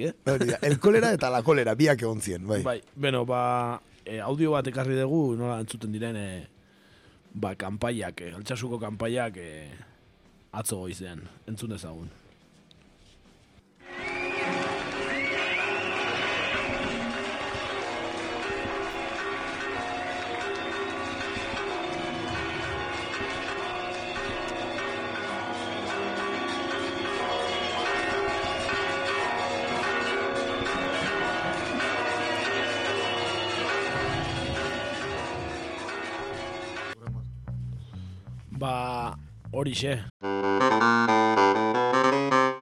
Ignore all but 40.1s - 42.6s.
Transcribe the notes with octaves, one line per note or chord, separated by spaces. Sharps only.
G2
G2
C3
A2
A#2
A2
G2
A2
B2
C3
C3
C#3
C3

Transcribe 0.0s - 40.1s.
eh? El kolera eta la kolera, biak egon zien, bai. Bai, bueno, ba, e, audio bat ekarri dugu, nola entzuten diren, e, ba, kanpaiak, e, Altsasuko kanpaiak e, atzo goizean, entzun dezagun. Horixe,